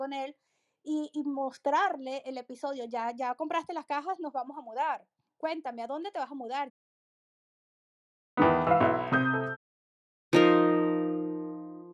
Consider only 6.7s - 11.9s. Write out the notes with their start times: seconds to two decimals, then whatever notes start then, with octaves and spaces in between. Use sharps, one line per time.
8.37 E2 D#3 B3
8.67 E3 F5 E6
8.80 B1 E4
9.12 C3 D#6 G6
9.34 A4
10.33 F3 D#4 A#4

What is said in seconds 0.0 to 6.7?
con él y, mostrarle el episodio. Ya, ya compraste las cajas, nos vamos a mudar. Cuéntame, ¿a dónde te vas a mudar?